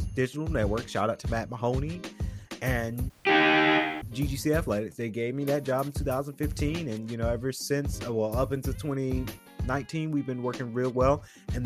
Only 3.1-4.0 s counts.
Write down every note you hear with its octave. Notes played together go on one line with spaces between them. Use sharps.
D#4 G4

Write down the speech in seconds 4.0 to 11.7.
GGC Athletics. They gave me that job in 2015, and you know, ever since, uh, well, up into 2019, we've been working real well. And